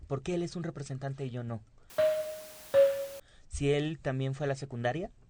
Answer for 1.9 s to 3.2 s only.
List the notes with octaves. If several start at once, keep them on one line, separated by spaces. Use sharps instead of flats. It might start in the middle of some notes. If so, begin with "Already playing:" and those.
D#5
C#5